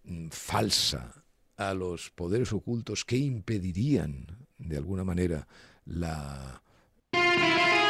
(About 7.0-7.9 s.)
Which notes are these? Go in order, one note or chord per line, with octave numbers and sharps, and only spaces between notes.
F4
F4
E4
F4
G#4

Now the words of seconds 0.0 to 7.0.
falsa a los poderes ocultos que impedirían de alguna manera la,